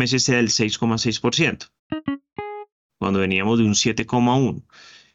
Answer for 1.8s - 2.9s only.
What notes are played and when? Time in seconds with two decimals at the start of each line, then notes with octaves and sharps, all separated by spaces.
1.92 D#4
2.08 C#4
2.39 G#4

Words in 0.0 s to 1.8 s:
meses sea del 6,6%,